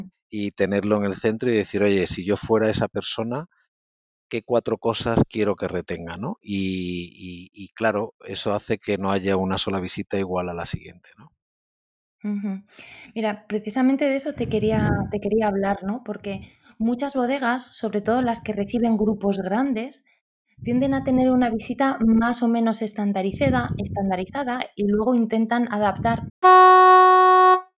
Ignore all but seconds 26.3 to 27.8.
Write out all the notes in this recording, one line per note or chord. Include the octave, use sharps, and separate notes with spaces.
F#4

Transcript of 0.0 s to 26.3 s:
y tenerlo en el centro y decir, oye, si yo fuera esa persona, qué cuatro cosas quiero que retenga, ¿no? Y, claro, eso hace que no haya una sola visita igual a la siguiente, ¿no? Mira, precisamente de eso te quería, te quería hablar, ¿no? Porque muchas bodegas, sobre todo las que reciben grupos grandes, tienden a tener una visita más o menos estandarizada, estandarizada y luego intentan adaptar